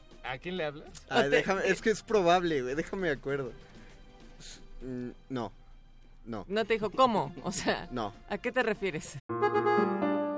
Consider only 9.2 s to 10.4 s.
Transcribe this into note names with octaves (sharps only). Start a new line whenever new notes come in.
A#2
G#4
A#2 G#4
G#4
G3
D4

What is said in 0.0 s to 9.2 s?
¿A quién le hablas? Ah, déjame, es que es probable, güey. Déjame de acuerdo. Mm, No. No. No te dijo cómo, o sea, No. ¿a qué te refieres?